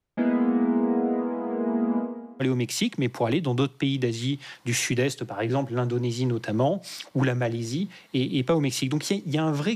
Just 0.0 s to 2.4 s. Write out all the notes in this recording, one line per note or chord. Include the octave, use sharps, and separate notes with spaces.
G#3 A#3 B3 E4